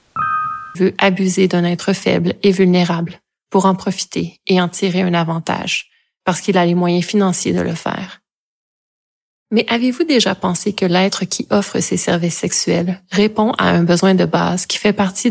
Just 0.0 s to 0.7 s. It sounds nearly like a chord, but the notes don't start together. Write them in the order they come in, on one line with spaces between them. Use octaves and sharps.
E6 D#6 G6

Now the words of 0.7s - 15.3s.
veut abuser d'un être faible et vulnérable pour en profiter et en tirer un avantage, parce qu'il a les moyens financiers de le faire. Mais avez-vous déjà pensé que l'être qui offre ces services sexuels répond à un besoin de base qui fait partie